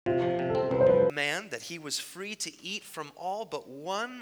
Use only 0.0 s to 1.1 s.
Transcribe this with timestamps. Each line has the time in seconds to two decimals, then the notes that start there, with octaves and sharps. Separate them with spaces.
0.06 C3 F4
0.22 F3
0.39 C3
0.49 A4
0.55 C4
0.71 C2 B4
0.81 C5
0.87 F3 B4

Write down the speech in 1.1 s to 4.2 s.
man that he was free to eat from all but one